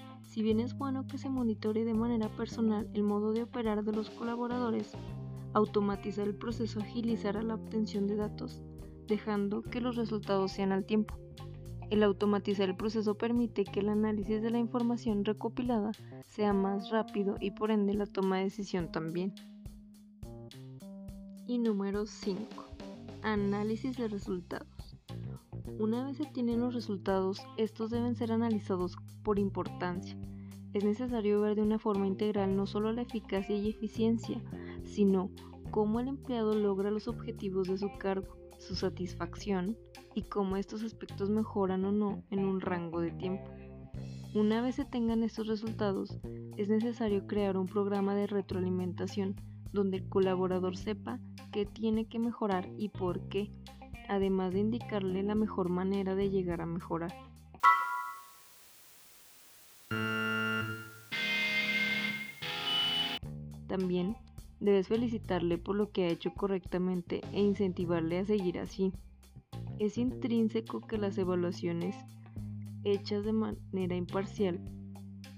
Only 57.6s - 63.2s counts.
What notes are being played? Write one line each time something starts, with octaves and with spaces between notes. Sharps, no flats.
B5 C#6 E6 F6 B6
A2 F6
C#2 D#4 C7
E2 C#3
F#7